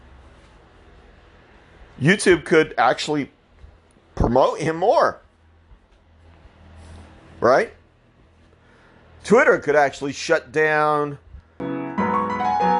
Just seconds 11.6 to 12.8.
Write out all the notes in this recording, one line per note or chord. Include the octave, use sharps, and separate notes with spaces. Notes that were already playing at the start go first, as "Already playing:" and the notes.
Already playing: C#3 F#3 B3 E4
G#2 F#3 B3 B5
C#6
B5
F#5
G#5
F#3 B3 G#5